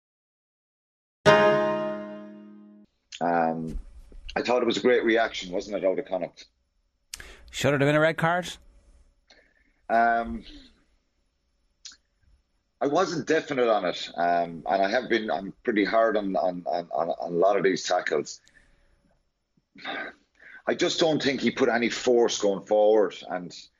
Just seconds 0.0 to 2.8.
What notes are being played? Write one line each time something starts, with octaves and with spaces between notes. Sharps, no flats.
G#3 D#4 F4